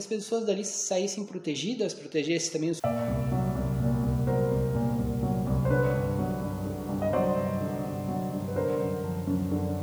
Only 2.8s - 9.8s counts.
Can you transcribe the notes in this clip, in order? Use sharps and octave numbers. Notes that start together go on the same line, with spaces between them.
A#2 D5 E5
C2
F#3
C2
A#2
C2
F#3 A#4 C5
C2
A#2
C2
F#3
C2
C5
D3 B4 C#5
G2
F#3
G2
D3
G2
D#5
F#3 C5 D5
G2
D3
G2
F#3
G2
B4
D3 A#4 C5
F#2
F3
F#2
D3